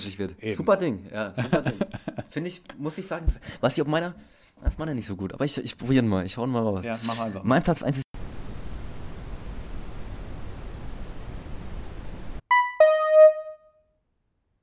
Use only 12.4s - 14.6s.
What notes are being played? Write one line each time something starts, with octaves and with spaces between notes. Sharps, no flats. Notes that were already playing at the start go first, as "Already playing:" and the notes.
B5
D#5